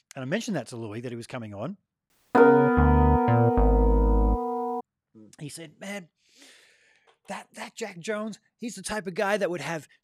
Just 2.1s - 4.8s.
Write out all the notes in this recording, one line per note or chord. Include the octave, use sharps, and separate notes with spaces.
C#3 B3 A#4
D2
A#2
G#1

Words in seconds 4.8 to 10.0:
Mm. he said, "Man, that that Jack Jones, he's the type of guy that would have